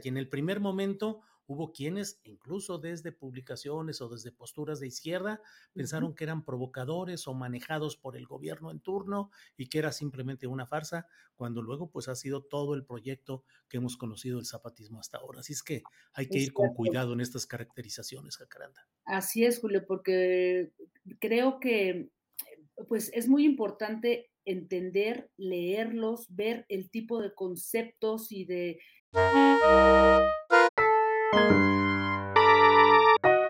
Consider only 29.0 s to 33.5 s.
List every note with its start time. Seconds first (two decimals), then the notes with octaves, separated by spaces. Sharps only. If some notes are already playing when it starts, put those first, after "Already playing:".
29.15 F#2 A#4
29.34 C#4
29.63 C2 D#5
30.52 F4 A#4 B4 F5
30.78 A4 B6
31.33 G#3 A#3 C6 G#6
31.50 G2
32.36 A4 A#5 B5 D6
33.24 F#4 D#5 F#5 A#6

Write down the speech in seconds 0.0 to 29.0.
Y en el primer momento hubo quienes, incluso desde publicaciones o desde posturas de izquierda, pensaron que eran provocadores o manejados por el gobierno en turno y que era simplemente una farsa, cuando luego pues ha sido todo el proyecto que hemos conocido el zapatismo hasta ahora. Así es que hay que ir con cuidado en estas caracterizaciones, Jacaranda. Así es, Julio, porque creo que pues es muy importante entender, leerlos, ver el tipo de conceptos y de,